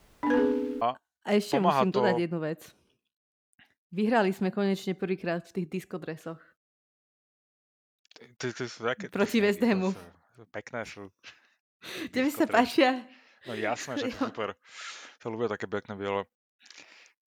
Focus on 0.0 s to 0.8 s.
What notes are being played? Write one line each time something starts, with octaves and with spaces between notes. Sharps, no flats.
B3 C4 D4 G#4 B4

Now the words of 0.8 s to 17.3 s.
A ešte musím to- dodať jednu vec. Vyhrali sme konečne prvýkrát v tých diskodresoch. sú také... Proti West Hamu. Pekné sú. Tebe sa páčia? No jasné, že to super. To ľúbia také pekné biele.